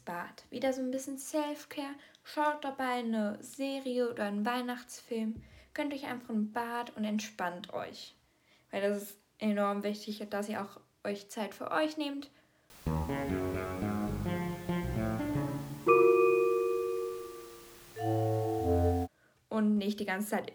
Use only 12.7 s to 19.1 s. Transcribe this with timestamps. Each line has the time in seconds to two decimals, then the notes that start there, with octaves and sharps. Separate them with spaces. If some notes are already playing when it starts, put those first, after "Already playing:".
12.86 D#2
13.09 C#3
13.29 F#2
13.54 F#2
13.82 G#2
14.08 G1
14.26 F3
14.69 F3
14.83 B1
14.96 A2
15.19 D4
15.35 C#3
15.86 F4 F#4 A#4 D6 D#7
17.96 A2 A4 F5 F#5
18.59 F2
18.84 A4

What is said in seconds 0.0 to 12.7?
Bad. Wieder so ein bisschen Self-Care. Schaut dabei eine Serie oder einen Weihnachtsfilm. Gönnt euch einfach ein Bad und entspannt euch. Weil das ist enorm wichtig, dass ihr auch euch Zeit für euch nehmt